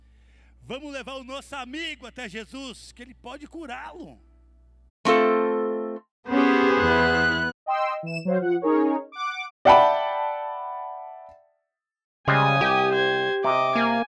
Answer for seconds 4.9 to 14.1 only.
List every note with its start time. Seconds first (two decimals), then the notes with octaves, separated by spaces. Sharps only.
5.05 A3 C4 F4 A4
6.31 B3 C#4 G4 G#4 C5
6.80 E2 E4 F#6
7.66 D#5 G5 C6 E6
8.03 E3 E7
8.25 F#3 C5 F5
8.41 F3 F#5
8.62 C#4 D#4 G#4 A#4 C#5
9.12 F#5 D6
9.65 D5 E5 F#5 G5 A5 B5
12.28 C#3 G3 G#3 C5 G#5 D#6
12.61 C2 G4
12.93 C5 G#6
13.44 C3 D#5 D6
13.75 A#3 G#5